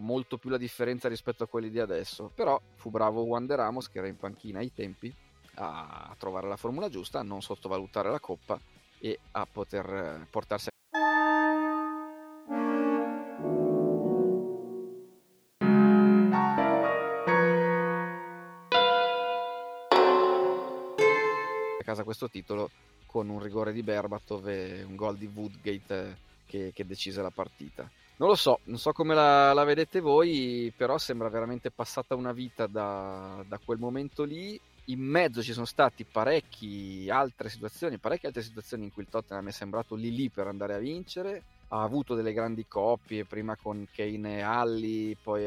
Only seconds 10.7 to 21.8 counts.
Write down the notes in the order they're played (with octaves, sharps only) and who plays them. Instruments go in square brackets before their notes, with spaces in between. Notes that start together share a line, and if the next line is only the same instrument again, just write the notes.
[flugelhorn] D#4 [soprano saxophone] A5
[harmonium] A#3 C#4 D4
[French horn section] E2 D#3 A3 D4 F4 F#4
B2 F#3 A#3 F4 F#4
[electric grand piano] C#3 F#3 G#3
F#5 G5 A5 A#5 C#6 F6
C#4 E4 A#4 D5 E5 F5
A#4 D#5 C#6 D#6 F6 A#6
F3 B4 A#5 C#6 G#6 C#7
[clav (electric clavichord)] B4 F5
[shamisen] F#3 C4
[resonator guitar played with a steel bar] A4 C5